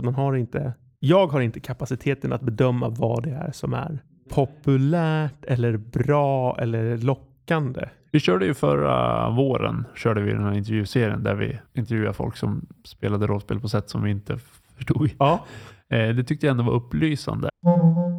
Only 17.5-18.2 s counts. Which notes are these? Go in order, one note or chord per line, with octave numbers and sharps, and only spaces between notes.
F3
E3
F3